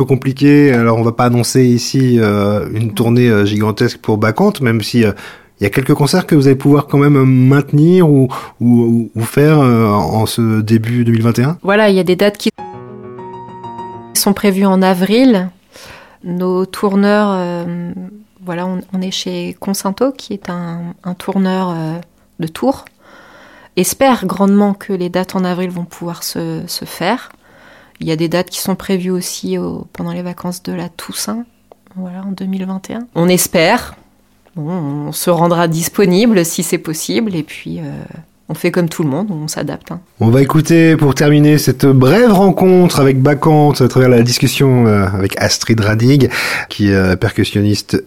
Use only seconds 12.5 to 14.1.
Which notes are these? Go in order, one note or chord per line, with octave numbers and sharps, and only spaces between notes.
F#3 G#5
B2
G#3
B2
F#3 A#5
B2 A#5
F#3 A#5
A#2 A#5
F#3 A#5
A#2